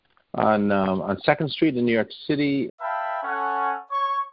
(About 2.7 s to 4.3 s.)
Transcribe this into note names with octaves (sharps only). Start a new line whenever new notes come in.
B4 E5 F5 G5 A5 B5
C#4 A4 F#5
C#5 C#6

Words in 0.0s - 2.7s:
on um, on Second Street in New York City.